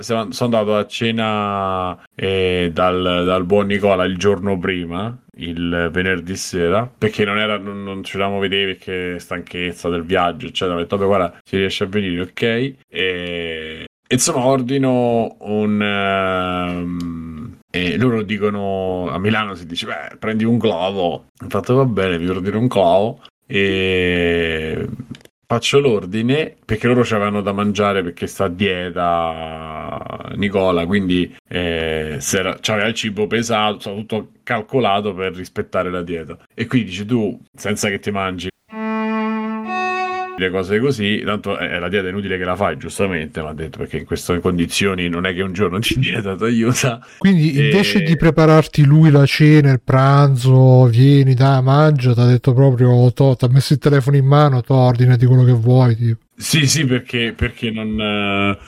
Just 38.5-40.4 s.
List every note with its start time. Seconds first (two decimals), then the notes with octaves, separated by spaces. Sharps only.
38.74 A3
39.68 F#4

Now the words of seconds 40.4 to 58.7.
le cose così tanto eh, la dieta è inutile che la fai giustamente mi ha detto perché in queste condizioni non è che un giorno di dieta ti aiuta quindi invece e... di prepararti lui la cena il pranzo vieni da mangia ti ha detto proprio ti ha messo il telefono in mano to ordinati quello che vuoi tipo sì, sì, perché, perché non, eh,